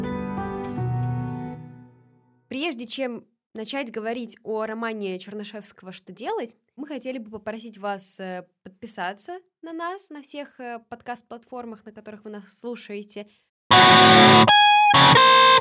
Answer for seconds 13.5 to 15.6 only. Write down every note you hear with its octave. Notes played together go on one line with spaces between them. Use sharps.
A2 F#4
G#5
F2 C#3
A#4 C5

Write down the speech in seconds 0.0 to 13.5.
Прежде чем начать говорить о романе Чернышевского «Что делать», мы хотели бы попросить вас э, подписаться на нас на всех э, подкаст-платформах, на которых вы нас слушаете,